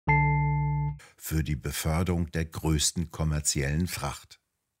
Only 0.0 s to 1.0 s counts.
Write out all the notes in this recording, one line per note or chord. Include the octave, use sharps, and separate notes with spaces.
B1 D3 A5 C7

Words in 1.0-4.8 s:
für die Beförderung der größten kommerziellen Fracht.